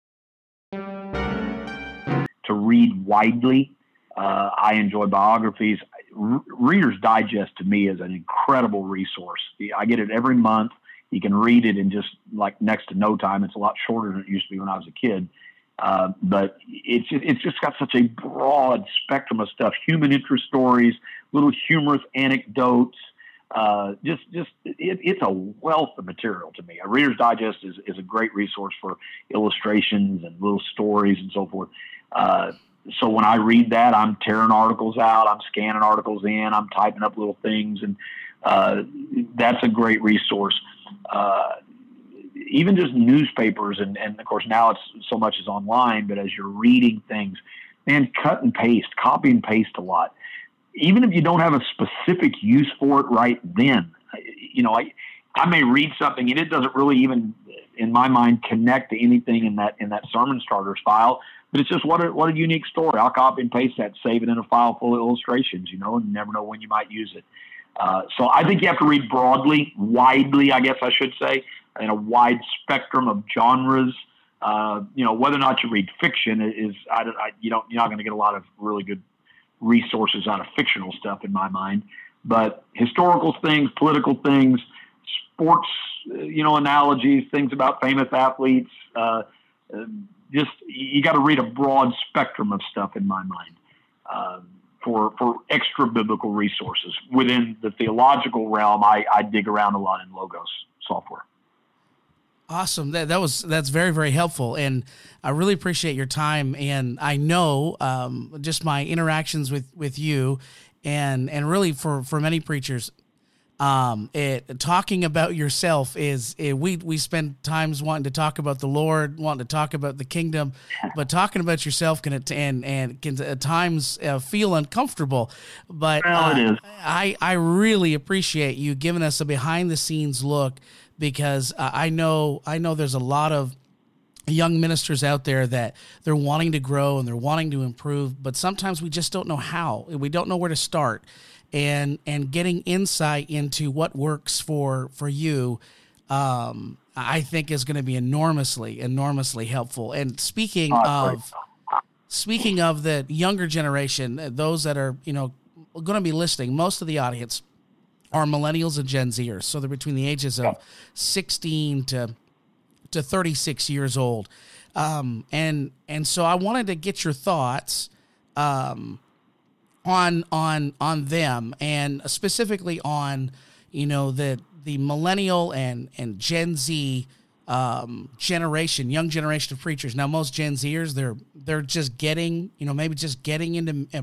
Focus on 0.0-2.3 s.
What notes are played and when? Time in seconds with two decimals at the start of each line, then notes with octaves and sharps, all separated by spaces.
0.72 G3
1.13 C2 D3 G3 A#4 F#5
1.28 A3 C#4
1.67 G5
2.07 C#3 E3 F#3 A#3 B3 F4